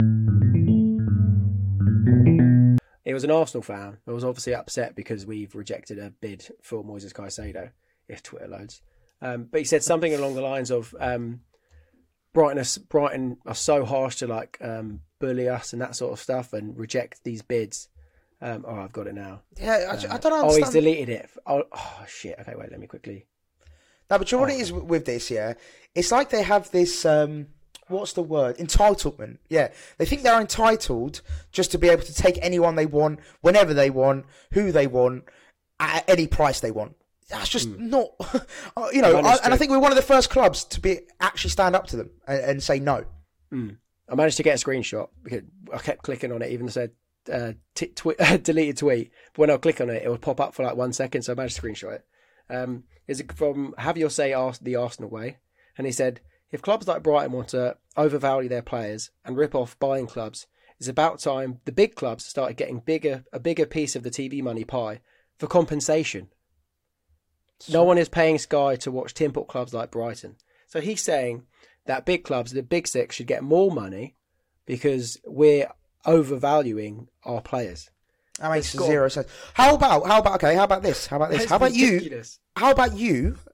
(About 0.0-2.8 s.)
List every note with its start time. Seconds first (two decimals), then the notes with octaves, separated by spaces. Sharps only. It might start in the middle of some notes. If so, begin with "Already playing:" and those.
Already playing: A2
0.28 G2
0.42 B2
0.54 E3
0.68 A3
0.99 A2
1.08 G2
1.80 G2
1.87 A2
2.07 B2
2.26 E3
2.39 B2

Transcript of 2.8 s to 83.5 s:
It was an Arsenal fan who was obviously upset because we've rejected a bid for Moisés Caicedo, if Twitter loads. Um, but he said something along the lines of um, Brighton, are, Brighton are so harsh to like um, bully us and that sort of stuff and reject these bids. Um, oh, I've got it now. Yeah, I, ju- I don't understand. Oh, he's deleted it. Oh, oh, shit. Okay, wait, let me quickly. No, but you know what it is with with this, yeah? It's like they have this, um, what's the word? Entitlement. Yeah. They think they're entitled just to be able to take anyone they want, whenever they want, who they want, at any price they want. That's just not, uh, you know, I, Managed and I think we're one of the first clubs to be actually stand up to them and, and say no. I managed to get a screenshot because I kept clicking on it, even though it said uh, t- deleted tweet. But when I click on it, it would pop up for like one second, so I managed to screenshot it. Um, is it from Have Your Say Ars- the Arsenal Way? And he said, if clubs like Brighton want to overvalue their players and rip off buying clubs, it's about time the big clubs started getting bigger a bigger piece of the TV money pie for compensation. No one is paying Sky to watch Timport clubs like Brighton. So he's saying that big clubs, the big six, should get more money because we're overvaluing our players. That makes zero sense. How about, how about, okay, how about this? How about this? That's how about you? How about you,